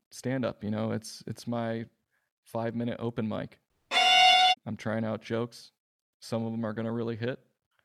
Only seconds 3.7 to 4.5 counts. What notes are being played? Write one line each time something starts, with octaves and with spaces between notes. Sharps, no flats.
F5 F#5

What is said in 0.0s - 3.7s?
stand up. You know, it's it's my five minute open mic.